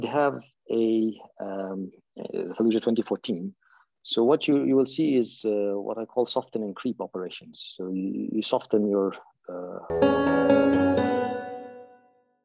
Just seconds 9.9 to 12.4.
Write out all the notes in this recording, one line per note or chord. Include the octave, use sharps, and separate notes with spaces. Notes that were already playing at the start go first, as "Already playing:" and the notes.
Already playing: E2
C#4
E2
C#4
F#2
B3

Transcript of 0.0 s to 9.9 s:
have a um, Fallujah 2014. So what you, you will see is uh, what I call soften and creep operations. So you, you soften your uh,